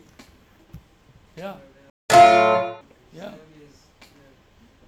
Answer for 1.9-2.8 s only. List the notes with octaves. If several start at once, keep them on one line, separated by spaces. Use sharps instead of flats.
A2 F#3 F4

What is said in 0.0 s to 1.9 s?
Yeah.